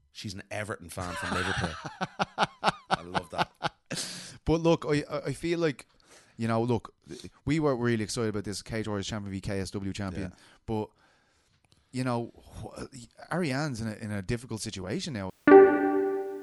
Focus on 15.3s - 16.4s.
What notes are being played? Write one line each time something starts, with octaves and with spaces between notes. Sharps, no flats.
D4 G4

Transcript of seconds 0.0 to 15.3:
She's an Everton fan from Liverpool. I love that. But look, I I feel like you know, look, we were really excited about this Cage Warriors champion v KSW champion, Yeah. but you know, Ariane's in a, in a difficult situation now.